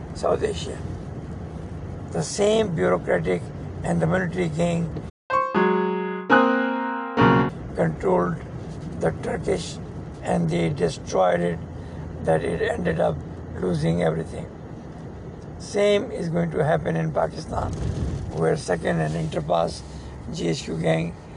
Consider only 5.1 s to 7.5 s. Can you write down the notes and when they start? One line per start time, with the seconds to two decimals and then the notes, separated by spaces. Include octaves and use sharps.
5.30 C5 C#6
5.54 F#3 G#3
6.29 A#3 C4 G#5 D#6 F#6
7.17 B1 F2 C#3 A#3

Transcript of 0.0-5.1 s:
South Asia. The same bureaucratic and the military gang